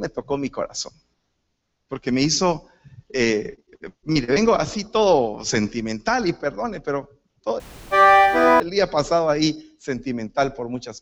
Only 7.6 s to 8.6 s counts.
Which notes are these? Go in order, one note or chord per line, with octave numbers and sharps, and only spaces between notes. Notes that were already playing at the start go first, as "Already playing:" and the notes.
G4 D5 G5
B3 E4 B4